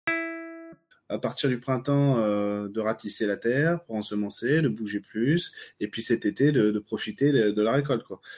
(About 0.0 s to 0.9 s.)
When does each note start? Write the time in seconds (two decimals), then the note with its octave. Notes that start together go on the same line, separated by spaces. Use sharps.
0.07 E4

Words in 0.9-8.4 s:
à partir du printemps euh, de ratisser la terre pour ensemencer, de bouger plus, et puis cet été de, profiter de, la récolte quoi.